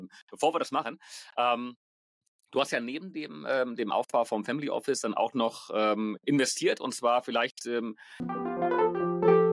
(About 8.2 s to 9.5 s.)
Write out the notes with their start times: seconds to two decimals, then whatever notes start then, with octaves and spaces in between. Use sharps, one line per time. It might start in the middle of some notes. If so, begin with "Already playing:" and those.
Already playing: F3 B3
8.29 G4
8.35 B3
8.45 F4
8.57 F3
8.62 F4
8.71 B4
8.78 F3 A4
8.95 G4
9.00 F3
9.22 F3 A4
9.28 G4